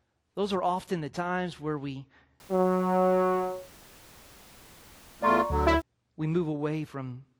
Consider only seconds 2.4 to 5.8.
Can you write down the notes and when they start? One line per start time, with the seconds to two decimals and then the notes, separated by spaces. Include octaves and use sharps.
2.51 F#3
5.22 E2 A3 F4 D5 A#5 C#6
5.50 D2 D3 F#3
5.67 E4